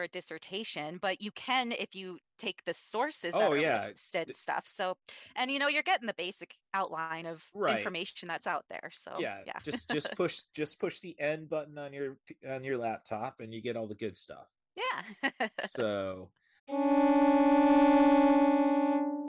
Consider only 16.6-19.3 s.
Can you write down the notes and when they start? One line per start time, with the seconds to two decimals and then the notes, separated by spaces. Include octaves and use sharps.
16.74 C#4 D4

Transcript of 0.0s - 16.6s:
a dissertation, but you can if you take the sources that oh, are yeah. listed stuff. So, and you know, you're getting the basic outline of right. information that's out there. So, yeah, yeah. just just push just push the end button on your on your laptop, and you get all the good stuff. Yeah. so,